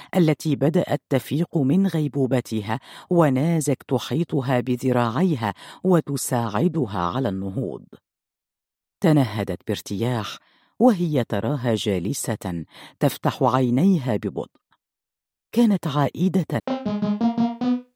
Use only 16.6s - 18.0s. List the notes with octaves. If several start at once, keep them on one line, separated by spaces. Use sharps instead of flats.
C4
G#3
G#3
A#3
A#3
B3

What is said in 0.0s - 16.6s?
التي بدأت تفيق من غيبوبتها ونازك تحيطها بذراعيها وتساعدها على النهوض. تنهدت بارتياح وهي تراها جالسة تفتح عينيها ببطء. كانت عائدة